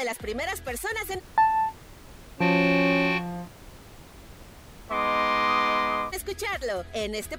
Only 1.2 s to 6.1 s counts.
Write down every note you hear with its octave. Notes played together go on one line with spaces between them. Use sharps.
A5
F3 C#4 F#4 G5 A5
G#3 B3 D#4 D#5 C6 D6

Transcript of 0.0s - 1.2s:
las primeras personas en